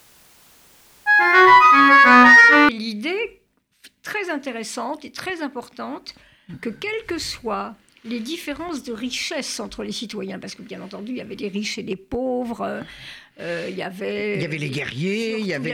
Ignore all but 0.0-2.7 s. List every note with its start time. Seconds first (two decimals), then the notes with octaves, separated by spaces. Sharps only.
1.07 G#5
1.20 F4
1.33 F#4
1.47 B5
1.61 D#6
1.73 C#4
1.89 C#5
2.05 B3
2.24 A#5
2.37 A#4
2.50 D4